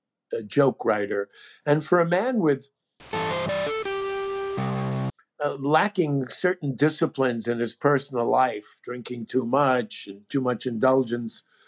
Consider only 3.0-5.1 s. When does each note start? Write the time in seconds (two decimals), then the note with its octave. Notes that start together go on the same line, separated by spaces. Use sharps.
3.13 G2 E3 G3 A4
3.31 C5
3.49 D5
3.67 A4
3.85 G4
4.57 C3 G3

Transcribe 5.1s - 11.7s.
uh, lacking certain disciplines in his personal life, drinking too much and too much indulgence